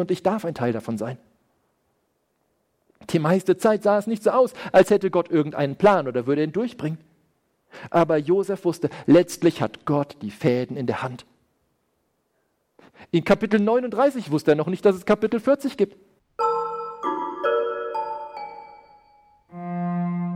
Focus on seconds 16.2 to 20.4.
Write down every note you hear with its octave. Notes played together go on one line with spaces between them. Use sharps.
A#4 A5 C6 E6
D#4 F4 F#4 D6
A#4 C5 D5
A5
G#5
F3